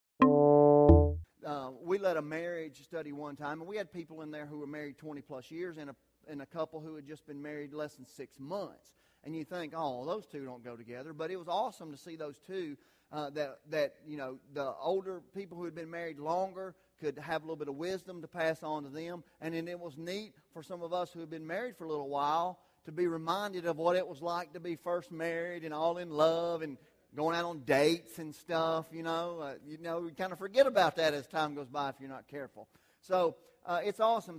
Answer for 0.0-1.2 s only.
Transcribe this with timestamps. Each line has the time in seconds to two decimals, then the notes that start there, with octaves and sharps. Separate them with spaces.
0.22 D3 C4
0.89 E2